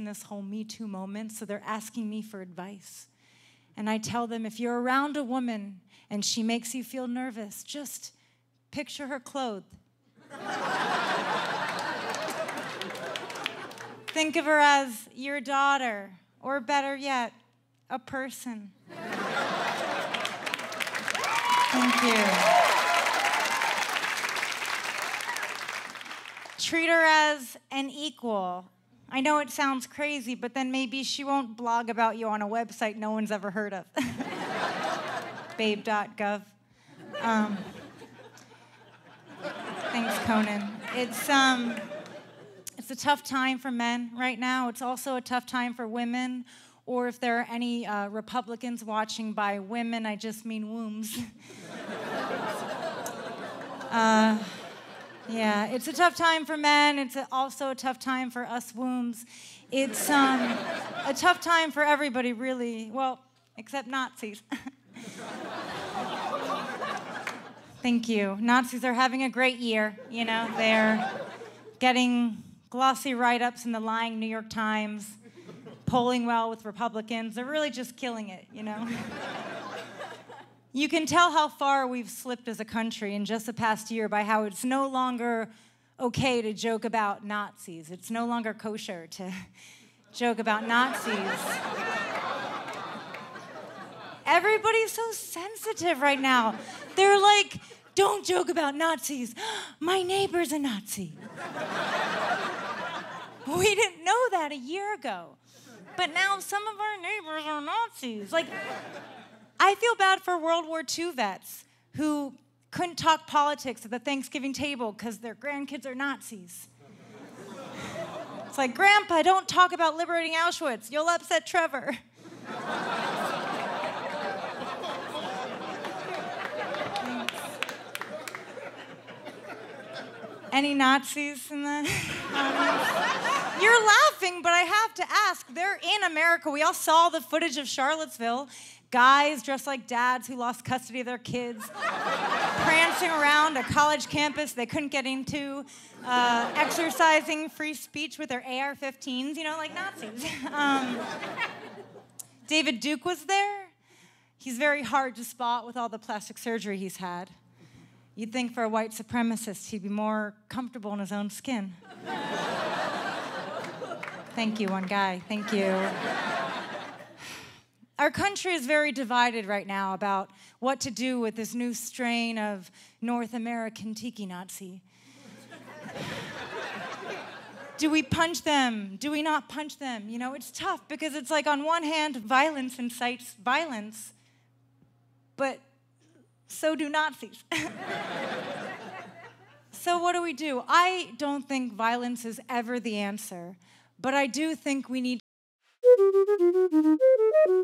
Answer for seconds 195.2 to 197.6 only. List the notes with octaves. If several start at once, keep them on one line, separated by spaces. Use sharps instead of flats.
B4
G4
G4
G#4
F4
F#4
D#4
D#4
C5
A4
D#5
F#4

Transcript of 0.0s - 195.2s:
this whole Me Too moment, so they're asking me for advice. And I tell them if you're around a woman and she makes you feel nervous, just picture her clothed. Think of her as your daughter, or better yet, a person. Thank you. treat her as an equal. I know it sounds crazy, but then maybe she won't blog about you on a website no one's ever heard of. Babe.gov. Um, thanks, Conan. It's, um, it's a tough time for men right now. It's also a tough time for women, or if there are any uh, Republicans watching by women, I just mean wombs. uh, yeah, it's a tough time for men. It's also a tough time for us wombs. It's um, a tough time for everybody, really. Well, except Nazis. Thank you. Nazis are having a great year. You know, they're getting glossy write ups in the lying New York Times, polling well with Republicans. They're really just killing it, you know? You can tell how far we've slipped as a country in just the past year by how it's no longer okay to joke about Nazis. It's no longer kosher to joke about Nazis. Everybody's so sensitive right now. They're like, don't joke about Nazis. My neighbor's a Nazi. we didn't know that a year ago. But now some of our neighbors are Nazis. Like, I feel bad for World War II vets who couldn't talk politics at the Thanksgiving table because their grandkids are Nazis. It's like, Grandpa, don't talk about liberating Auschwitz. You'll upset Trevor. Any Nazis in the? You're laughing, but I have to ask. They're in America. We all saw the footage of Charlottesville guys dressed like dads who lost custody of their kids, prancing around a college campus they couldn't get into, uh, exercising free speech with their AR 15s, you know, like Nazis. Um, David Duke was there. He's very hard to spot with all the plastic surgery he's had. You'd think for a white supremacist, he'd be more comfortable in his own skin. Thank you, one guy. Thank you. Our country is very divided right now about what to do with this new strain of North American tiki Nazi. do we punch them? Do we not punch them? You know, it's tough because it's like on one hand, violence incites violence, but so do Nazis. so, what do we do? I don't think violence is ever the answer. But I do think we need